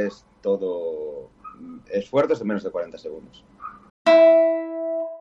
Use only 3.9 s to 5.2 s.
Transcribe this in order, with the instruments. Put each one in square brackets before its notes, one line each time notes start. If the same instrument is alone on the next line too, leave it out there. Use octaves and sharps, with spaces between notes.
[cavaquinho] E4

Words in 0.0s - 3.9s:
es todo mm, esfuerzos de menos de 40 segundos.